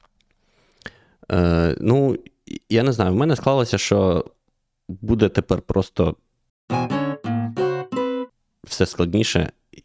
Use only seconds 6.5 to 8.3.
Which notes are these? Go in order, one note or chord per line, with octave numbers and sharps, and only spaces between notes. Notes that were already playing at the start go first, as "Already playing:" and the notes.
E2 B2 C5 G5 G#5
D3 C#4 C#5
A2 A#3
C#3 F#4 C5 F#5
C4 B4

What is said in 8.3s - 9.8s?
все складніше